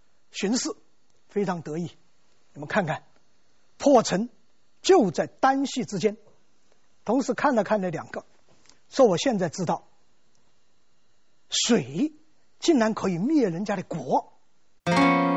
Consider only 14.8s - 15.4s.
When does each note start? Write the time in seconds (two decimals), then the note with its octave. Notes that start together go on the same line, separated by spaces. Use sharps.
14.86 F3
14.91 A#3
14.96 C#4
15.01 B3